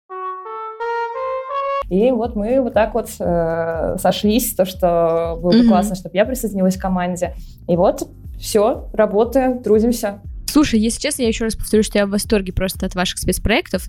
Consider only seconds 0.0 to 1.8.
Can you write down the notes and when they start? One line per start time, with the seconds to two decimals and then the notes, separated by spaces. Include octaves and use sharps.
0.11 F#4
0.45 A4
0.80 A#4
1.15 C5
1.50 C#5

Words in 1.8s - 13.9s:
И вот мы вот так вот э, сошлись, то, что было бы Мгм. классно, чтобы я присоединилась к команде. И вот все, работаем, трудимся. Слушай, если честно, я еще раз повторю, что я в восторге просто от ваших спецпроектов.